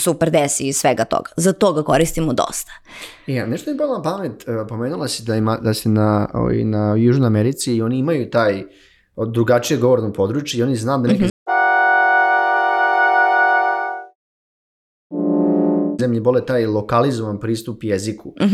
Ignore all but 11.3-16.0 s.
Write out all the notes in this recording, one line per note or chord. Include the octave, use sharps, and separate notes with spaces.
F4 G4 A#4 D5 F#5
F3 F#3 G#3 D4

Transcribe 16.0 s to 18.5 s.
zemlje vole taj lokalizovan pristup jeziku.